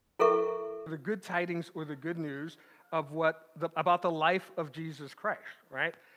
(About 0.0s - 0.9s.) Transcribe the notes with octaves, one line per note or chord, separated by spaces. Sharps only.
E4 A4 A#4 E5 C#6